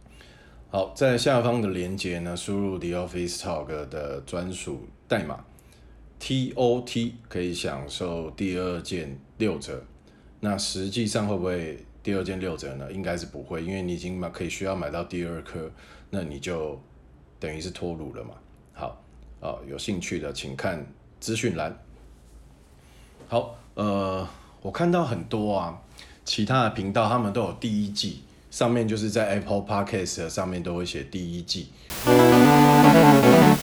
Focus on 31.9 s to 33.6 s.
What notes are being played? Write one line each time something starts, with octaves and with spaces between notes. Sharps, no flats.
B2 D4
E4
B3 D4
D3
D3 A3 C#4
E3
D3
C#3
B2 A3 C#4
E3 G3 B3
D3 F#3 A3